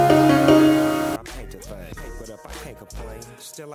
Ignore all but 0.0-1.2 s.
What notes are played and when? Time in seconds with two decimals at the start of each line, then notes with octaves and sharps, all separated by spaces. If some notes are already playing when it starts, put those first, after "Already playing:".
Already playing: C#2 F4
0.10 D#4
0.29 C#4
0.48 D#4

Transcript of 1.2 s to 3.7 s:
I paint painted thing. Papered up, I can't complain. Still,